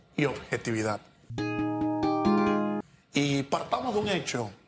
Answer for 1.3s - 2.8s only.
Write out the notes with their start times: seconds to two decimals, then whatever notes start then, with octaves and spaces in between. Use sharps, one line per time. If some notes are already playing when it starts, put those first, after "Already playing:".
Already playing: A#2
1.38 D#4 G#4
1.59 D#4
1.81 D#4
2.03 D#4 G4
2.25 G#3 F4
2.37 G4
2.46 D#4 G#4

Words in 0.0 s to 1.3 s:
y objetividad.